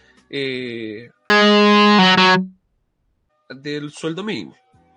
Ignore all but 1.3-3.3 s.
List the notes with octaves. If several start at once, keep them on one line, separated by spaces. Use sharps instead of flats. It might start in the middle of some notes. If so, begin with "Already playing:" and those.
Already playing: G#3
F#3
F#3